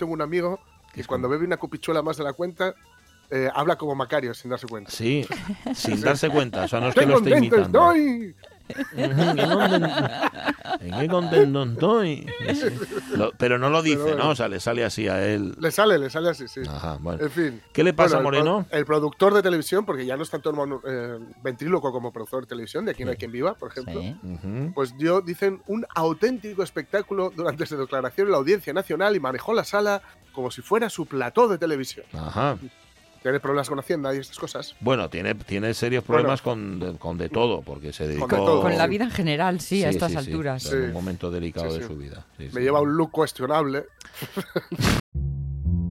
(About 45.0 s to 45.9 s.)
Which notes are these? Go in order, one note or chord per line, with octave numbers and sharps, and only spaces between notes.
C#2
F2